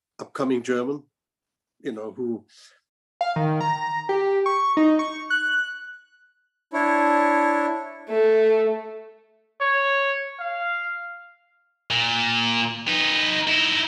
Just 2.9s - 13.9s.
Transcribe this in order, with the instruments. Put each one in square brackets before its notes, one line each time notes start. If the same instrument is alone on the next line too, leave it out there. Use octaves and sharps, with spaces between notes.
[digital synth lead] F5
D#3
A#5
G4
C#6
D#4
C#6
F#6
[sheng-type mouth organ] D4 E4 C#5
[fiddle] A3
[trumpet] C#5
F5
[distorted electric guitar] A#2
D#4 B4
D#4 E4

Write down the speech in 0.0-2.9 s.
upcoming German, you know, who